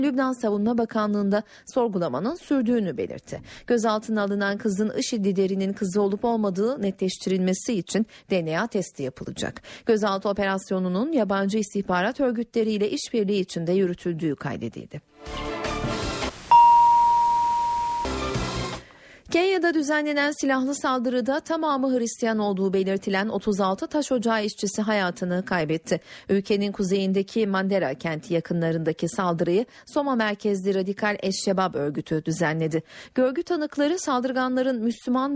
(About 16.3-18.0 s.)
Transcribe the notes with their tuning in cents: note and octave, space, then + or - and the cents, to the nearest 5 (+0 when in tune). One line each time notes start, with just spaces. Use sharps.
A#5 +25